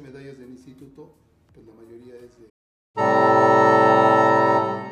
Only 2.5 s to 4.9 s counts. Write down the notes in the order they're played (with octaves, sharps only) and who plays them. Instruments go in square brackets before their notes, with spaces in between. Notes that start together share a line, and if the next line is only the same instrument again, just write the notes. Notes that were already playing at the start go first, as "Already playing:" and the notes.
[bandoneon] A2 C3 G3 A4 A#5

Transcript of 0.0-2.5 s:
medallas del instituto, pues la mayoría es